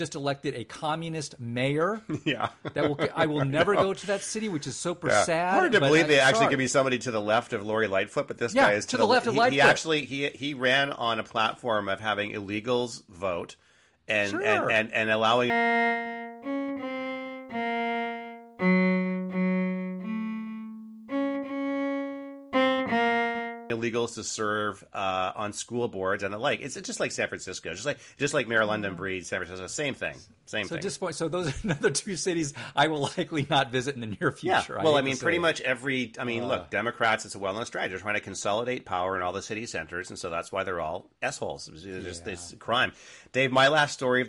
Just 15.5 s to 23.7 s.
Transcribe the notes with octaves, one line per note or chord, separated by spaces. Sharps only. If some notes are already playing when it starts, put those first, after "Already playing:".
Already playing: A#3
C#4
C4
A#3
F#3
F#3
A3
C#4
C#4
C4
A#3